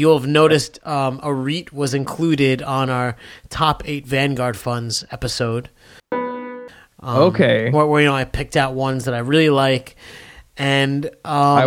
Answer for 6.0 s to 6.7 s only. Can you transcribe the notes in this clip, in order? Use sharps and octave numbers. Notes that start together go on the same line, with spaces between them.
B3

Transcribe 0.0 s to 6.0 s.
you'll have noticed um, a REIT was included on our top eight Vanguard funds episode.